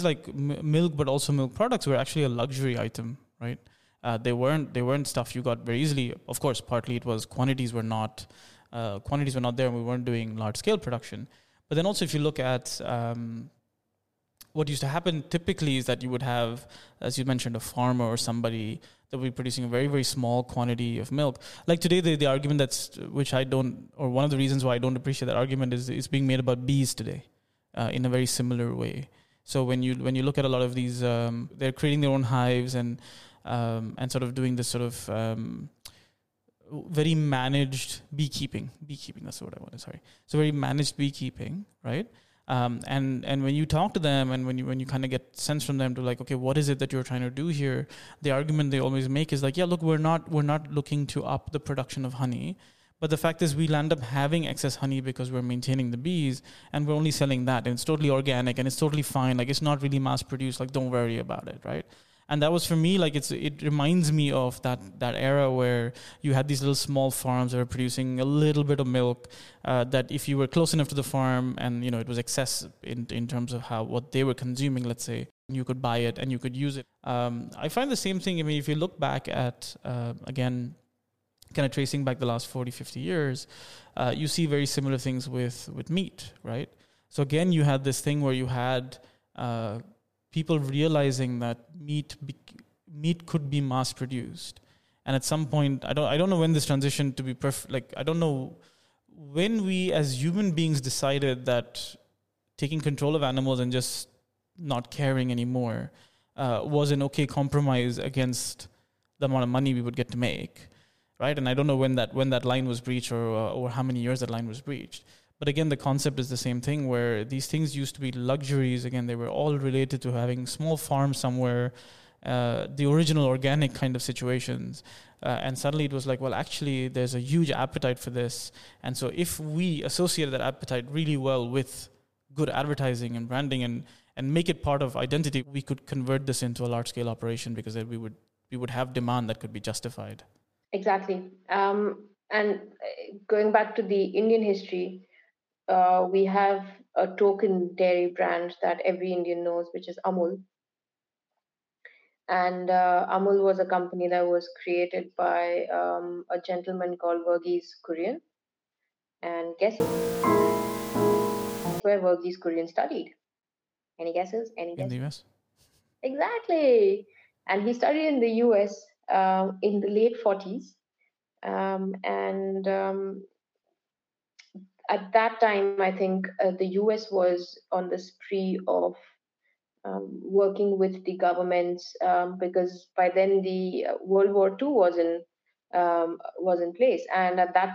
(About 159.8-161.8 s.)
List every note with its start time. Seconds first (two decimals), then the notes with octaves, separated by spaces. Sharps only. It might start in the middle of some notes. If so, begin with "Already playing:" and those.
Already playing: A#2 F3 A#3 E4
160.24 A#2 G#3 E4 C6
160.94 A#2 G#3 E4
161.65 F3